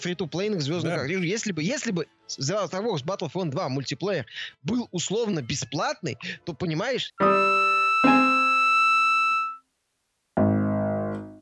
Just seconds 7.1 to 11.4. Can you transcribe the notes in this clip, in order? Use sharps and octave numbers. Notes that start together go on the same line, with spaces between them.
G3 D#6 E6
C4 G#5
G#1